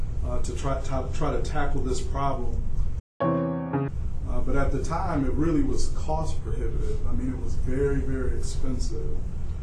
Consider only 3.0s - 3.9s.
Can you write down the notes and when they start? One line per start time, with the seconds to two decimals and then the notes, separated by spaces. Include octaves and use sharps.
3.20 E2 C3 E3 C4 C#5
3.73 C#3